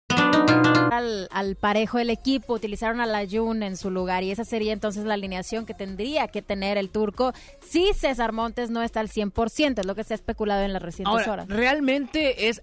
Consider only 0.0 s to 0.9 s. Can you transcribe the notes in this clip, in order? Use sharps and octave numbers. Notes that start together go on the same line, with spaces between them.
B3
F#3 D4
D#4
B2 F4
D4
F4